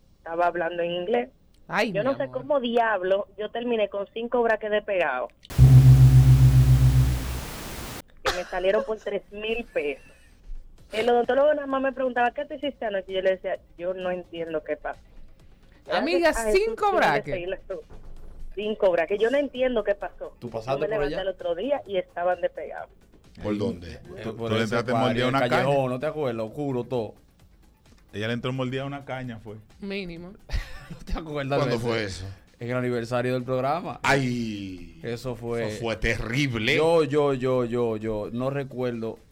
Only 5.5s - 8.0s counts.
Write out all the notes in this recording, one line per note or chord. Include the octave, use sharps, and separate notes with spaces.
B1 C3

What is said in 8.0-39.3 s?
que me salieron por tres mil pesos. El odontólogo nada más me preguntaba, ¿qué te hiciste anoche? Y yo le decía, yo no entiendo qué pasó. Amiga, cinco yo braques. Cinco braques, yo no entiendo qué pasó. ¿Tú Yo pasaste me por levanté allá? el otro día y estaban despegados. ¿Por dónde? Eh, Tú- por tú entraste el una callejón, caña. ¿no te acuerdas? Oscuro todo. Ella le entró mordida a una caña, fue. Mínimo. ¿No te acuerdas? ¿Cuándo de fue eso? En el aniversario del programa. Ay. Eso fue. Eso fue terrible. Yo, yo, yo, yo, yo no recuerdo.